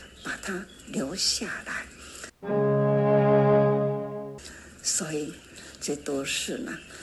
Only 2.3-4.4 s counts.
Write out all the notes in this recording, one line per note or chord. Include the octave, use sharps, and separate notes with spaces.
C#3 G#3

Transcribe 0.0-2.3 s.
把它留下来。